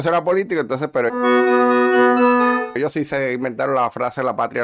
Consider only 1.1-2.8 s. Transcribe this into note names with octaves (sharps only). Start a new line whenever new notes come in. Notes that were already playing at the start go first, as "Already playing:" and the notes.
Already playing: B3
F#4 C#6
B3 D#6
F#4 D#6
B3 F#6
B3 E6
A4 D#6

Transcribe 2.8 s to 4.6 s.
ellos sí se inventaron la frase la patria